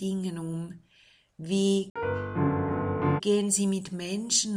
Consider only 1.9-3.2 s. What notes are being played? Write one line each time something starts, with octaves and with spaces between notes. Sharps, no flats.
A#4
G1 B4
F#2 D3 F3
G1
D3 F3